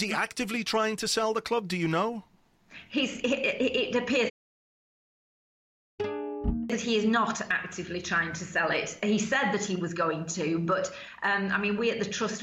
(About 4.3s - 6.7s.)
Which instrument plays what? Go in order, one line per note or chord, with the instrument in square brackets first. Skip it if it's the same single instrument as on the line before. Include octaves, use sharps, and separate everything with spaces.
[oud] D4 G#4
[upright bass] A#3 D#4